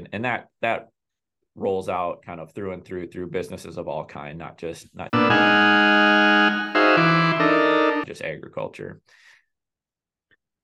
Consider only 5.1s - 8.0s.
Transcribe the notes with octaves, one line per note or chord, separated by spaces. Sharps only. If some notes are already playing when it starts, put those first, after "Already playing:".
A#2 B3 D4 E6
G#3 D#4 F#5 G#5 F6
D#4 F#4 G#4 C5 E5 F5
E3 E4 C6 D6
D4 D#4 A4 A#4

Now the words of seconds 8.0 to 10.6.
just agriculture.